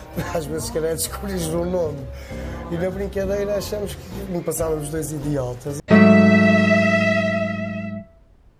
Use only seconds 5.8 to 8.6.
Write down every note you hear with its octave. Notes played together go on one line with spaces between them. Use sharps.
G#2 F#3 A3 E5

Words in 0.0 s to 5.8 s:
às vezes, é descobrir um nome. E na brincadeira achamos que não passávamos dois idiotas.